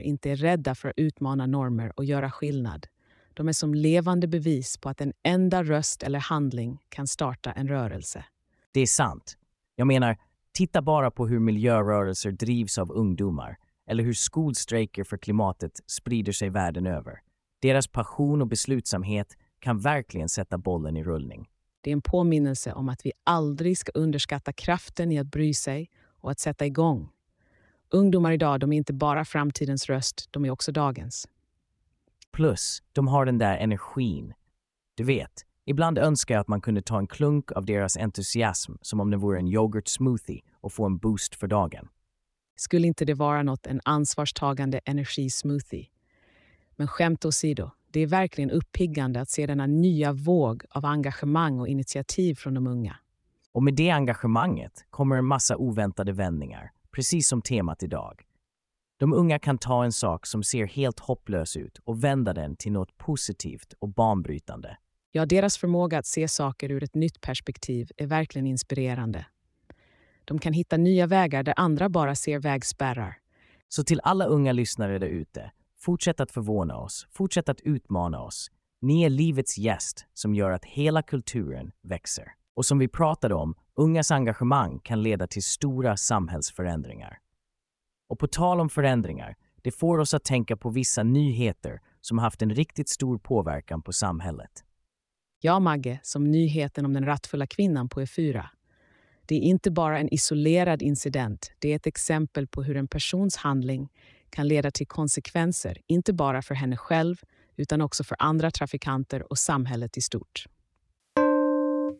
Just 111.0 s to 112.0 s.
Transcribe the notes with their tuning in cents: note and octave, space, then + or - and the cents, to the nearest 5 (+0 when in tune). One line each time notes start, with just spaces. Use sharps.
D4 +15 C5 +0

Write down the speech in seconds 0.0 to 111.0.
inte är rädda för att utmana normer och göra skillnad. De är som levande bevis på att en enda röst eller handling kan starta en rörelse. Det är sant. Jag menar, titta bara på hur miljörörelser drivs av ungdomar eller hur skolstrejker för klimatet sprider sig världen över. Deras passion och beslutsamhet kan verkligen sätta bollen i rullning. Det är en påminnelse om att vi aldrig ska underskatta kraften i att bry sig och att sätta igång. Ungdomar idag, de är inte bara framtidens röst, de är också dagens. Plus, de har den där energin. Du vet, ibland önskar jag att man kunde ta en klunk av deras entusiasm som om det vore en yoghurt-smoothie och få en boost för dagen. Skulle inte det vara något en ansvarstagande energismoothie? Men skämt åsido, det är verkligen uppiggande att se denna nya våg av engagemang och initiativ från de unga. Och med det engagemanget kommer en massa oväntade vändningar, precis som temat idag. De unga kan ta en sak som ser helt hopplös ut och vända den till något positivt och banbrytande. Ja, deras förmåga att se saker ur ett nytt perspektiv är verkligen inspirerande. De kan hitta nya vägar där andra bara ser vägspärrar. Så till alla unga lyssnare där ute, fortsätt att förvåna oss, fortsätt att utmana oss. Ni är livets gäst som gör att hela kulturen växer. Och som vi pratade om, ungas engagemang kan leda till stora samhällsförändringar. Och på tal om förändringar, det får oss att tänka på vissa nyheter som haft en riktigt stor påverkan på samhället. Ja, Magge, som nyheten om den rattfulla kvinnan på E4. Det är inte bara en isolerad incident, det är ett exempel på hur en persons handling kan leda till konsekvenser, inte bara för henne själv, utan också för andra trafikanter och samhället i stort.